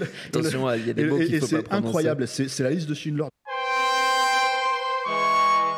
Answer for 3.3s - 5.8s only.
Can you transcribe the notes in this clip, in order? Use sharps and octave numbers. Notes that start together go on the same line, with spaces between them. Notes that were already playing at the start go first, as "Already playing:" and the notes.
B4 C5 G5 C6
E3 G#3 C#6